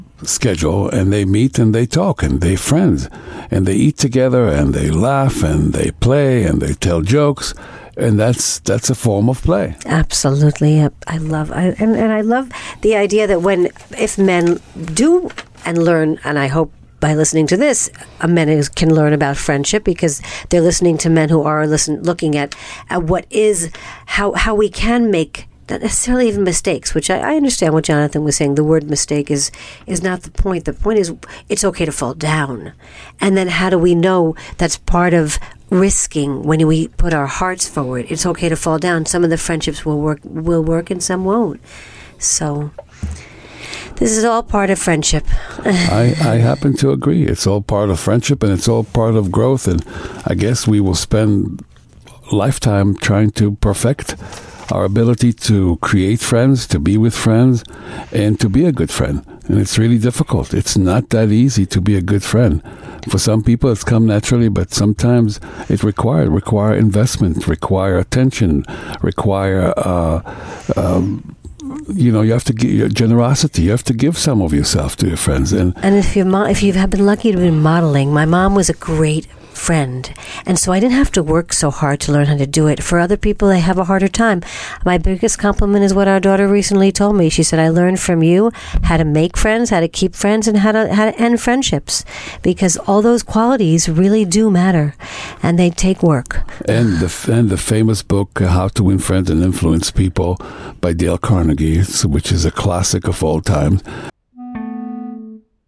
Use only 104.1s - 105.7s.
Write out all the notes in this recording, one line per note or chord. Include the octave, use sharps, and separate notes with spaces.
B3
A3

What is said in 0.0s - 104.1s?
schedule, and they meet and they talk and they friends, and they eat together and they laugh and they play and they tell jokes, and that's that's a form of play. Absolutely, Yep. I love, I, and and I love the idea that when if men do and learn, and I hope by listening to this, uh, men can learn about friendship because they're listening to men who are listen looking at at what is how how we can make. Not necessarily even mistakes, which I, I understand what Jonathan was saying. The word mistake is is not the point. The point is it's okay to fall down, and then how do we know that's part of risking when we put our hearts forward? It's okay to fall down. Some of the friendships will work will work, and some won't. So this is all part of friendship. I, I happen to agree. It's all part of friendship and it's all part of growth. And I guess we will spend lifetime trying to perfect our ability to create friends, to be with friends, and to be a good friend. And it's really difficult. It's not that easy to be a good friend. For some people, it's come naturally, but sometimes it require require investment, require attention, require uh, um, you know, you have to give generosity. You have to give some of yourself to your friends, and And if you mo- if you have been lucky to be modeling, my mom was a great friend, and so I didn't have to work so hard to learn how to do it. For other people, they have a harder time. My biggest compliment is what our daughter recently told me. She said, "I learned from you how to make friends, how to keep friends, and how to how to end friendships, because all those qualities really do matter, and they take work." and the and the famous book uh, How to Win Friends and Influence People by Dale Carnegie, which is a classic of all time.